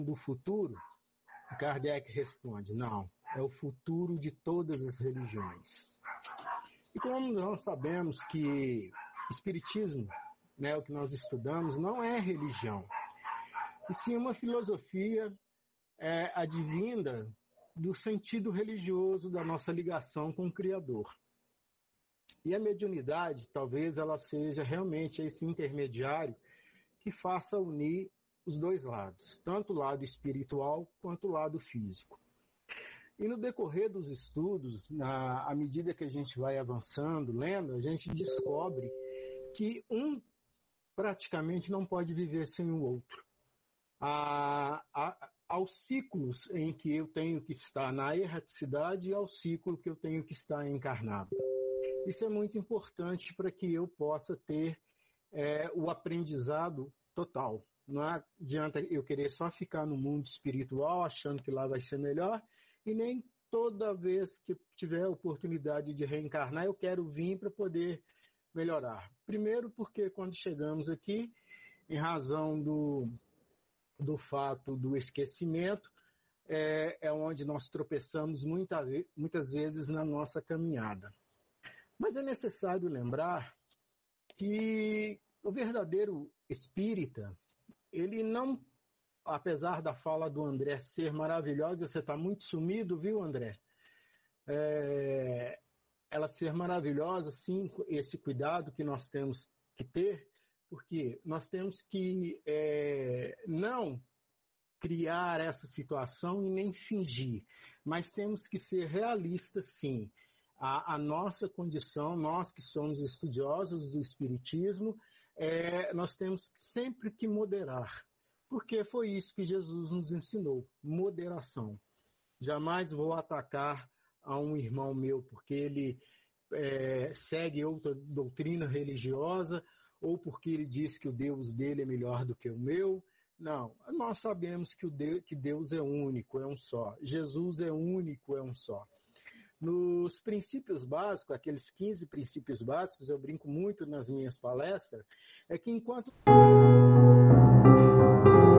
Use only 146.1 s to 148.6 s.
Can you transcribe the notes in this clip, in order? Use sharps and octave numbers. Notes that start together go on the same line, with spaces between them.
B2 G#4
B2
B2
C2
C4 G4
G#2
G4
F3 G#4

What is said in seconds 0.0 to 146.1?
do futuro? Kardec responde: não, é o futuro de todas as religiões. E como nós sabemos que Espiritismo, né, o que nós estudamos, não é religião, e sim uma filosofia é, advinda do sentido religioso da nossa ligação com o Criador. E a mediunidade, talvez ela seja realmente esse intermediário que faça unir os dois lados, tanto o lado espiritual quanto o lado físico. E no decorrer dos estudos, na, à medida que a gente vai avançando, lendo, a gente descobre que um praticamente não pode viver sem o outro. A, a, aos ciclos em que eu tenho que estar na erraticidade e ao ciclo que eu tenho que estar encarnado. Isso é muito importante para que eu possa ter é, o aprendizado total. Não adianta eu querer só ficar no mundo espiritual achando que lá vai ser melhor e nem toda vez que tiver a oportunidade de reencarnar eu quero vir para poder melhorar. Primeiro porque quando chegamos aqui, em razão do, do fato do esquecimento, é, é onde nós tropeçamos muita, muitas vezes na nossa caminhada. Mas é necessário lembrar que o verdadeiro espírita, ele não, apesar da fala do André ser maravilhosa, você está muito sumido, viu, André? É, ela ser maravilhosa, sim, esse cuidado que nós temos que ter, porque nós temos que é, não criar essa situação e nem fingir, mas temos que ser realistas, sim. A, a nossa condição, nós que somos estudiosos do Espiritismo, é, nós temos sempre que moderar, porque foi isso que Jesus nos ensinou: moderação. Jamais vou atacar a um irmão meu porque ele é, segue outra doutrina religiosa ou porque ele diz que o Deus dele é melhor do que o meu. Não, nós sabemos que, o Deus, que Deus é único, é um só. Jesus é único, é um só. Nos princípios básicos, aqueles 15 princípios básicos, eu brinco muito nas minhas palestras, é que enquanto